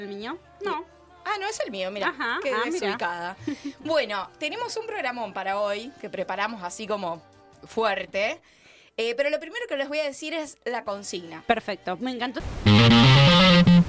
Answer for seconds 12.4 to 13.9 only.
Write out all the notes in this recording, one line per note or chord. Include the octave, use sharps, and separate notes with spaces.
G#2
A#2
A#2
C3
C#3
F3
F#3
F3
F3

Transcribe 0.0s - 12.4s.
el mío. No. Ah, no es el mío, mira, Ajá, qué ah, desubicada. Bueno, tenemos un programón para hoy que preparamos así como fuerte. Eh, pero lo primero que les voy a decir es la consigna. Perfecto. Me encantó